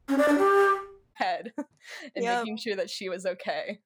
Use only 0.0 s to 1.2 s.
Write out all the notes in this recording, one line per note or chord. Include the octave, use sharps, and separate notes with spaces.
C#4
D5
D4
G4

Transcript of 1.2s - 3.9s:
head and yep. making sure that she was okay.